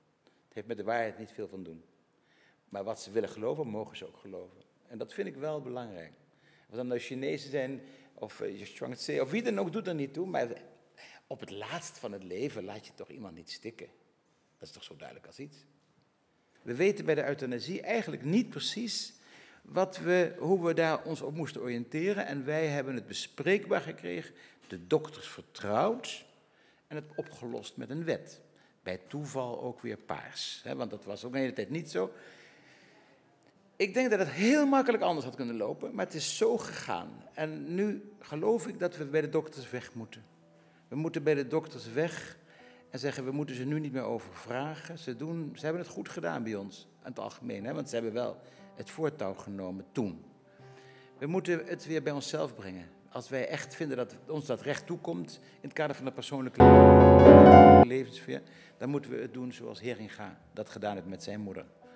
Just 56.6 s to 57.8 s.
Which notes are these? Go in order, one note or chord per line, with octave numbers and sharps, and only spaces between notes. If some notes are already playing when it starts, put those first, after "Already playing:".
Already playing: F2 C#3 G#3 B3 F#4
C#5
C#5
C#5
F#2 D3 G#3 B3 D5
F#5
F5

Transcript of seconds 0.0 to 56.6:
Het heeft met de waarheid niet veel van doen. Maar wat ze willen geloven, mogen ze ook geloven. En dat vind ik wel belangrijk. Of dan de Chinezen zijn, of uh, of wie dan ook, doet er niet toe. Maar op het laatst van het leven laat je toch iemand niet stikken. Dat is toch zo duidelijk als iets. We weten bij de euthanasie eigenlijk niet precies wat we, hoe we daar ons op moesten oriënteren. En wij hebben het bespreekbaar gekregen, de dokters vertrouwd en het opgelost met een wet. Bij toeval ook weer paars, hè, want dat was ook de hele tijd niet zo. Ik denk dat het heel makkelijk anders had kunnen lopen, maar het is zo gegaan. En nu geloof ik dat we bij de dokters weg moeten. We moeten bij de dokters weg en zeggen, we moeten ze nu niet meer overvragen. Ze, doen, ze hebben het goed gedaan bij ons, in het algemeen, hè, want ze hebben wel het voortouw genomen toen. We moeten het weer bij onszelf brengen. Als wij echt vinden dat ons dat recht toekomt in het kader van de persoonlijke